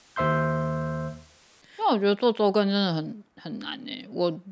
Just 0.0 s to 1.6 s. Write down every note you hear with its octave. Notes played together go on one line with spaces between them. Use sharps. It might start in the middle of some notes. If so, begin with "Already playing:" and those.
D#2 C5 E5 C6 G6